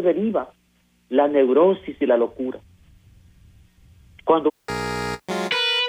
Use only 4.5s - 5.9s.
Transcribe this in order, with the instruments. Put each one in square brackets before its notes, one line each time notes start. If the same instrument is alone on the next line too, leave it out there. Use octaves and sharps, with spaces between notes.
[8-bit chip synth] B1 G#4 A#4
F#3 G#3 F4
[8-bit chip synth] A#4 [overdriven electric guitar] B4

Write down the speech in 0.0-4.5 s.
deriva la neurosis y la locura. Cuando